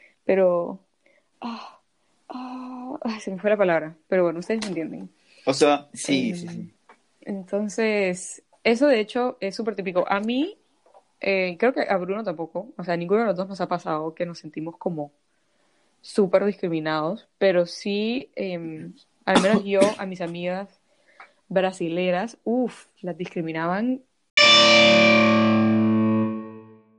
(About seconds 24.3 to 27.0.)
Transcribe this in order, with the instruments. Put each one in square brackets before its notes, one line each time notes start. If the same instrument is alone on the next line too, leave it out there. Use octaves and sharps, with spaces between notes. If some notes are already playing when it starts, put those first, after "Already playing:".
[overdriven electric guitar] A2 D5